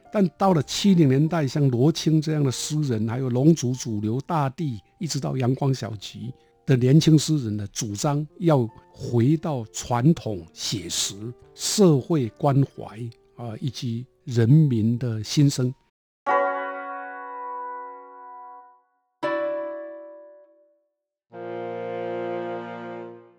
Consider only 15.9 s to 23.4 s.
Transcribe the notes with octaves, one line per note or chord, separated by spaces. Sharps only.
C#4 F#4 B4
E4 F#4 D5
A#2 F3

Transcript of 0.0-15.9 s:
但到了七零年代，像罗青这样的诗人，还有龙族主流大地，一直到阳光小集的年轻诗人的主张，要回到传统写实、社会关怀啊，以及人民的心声，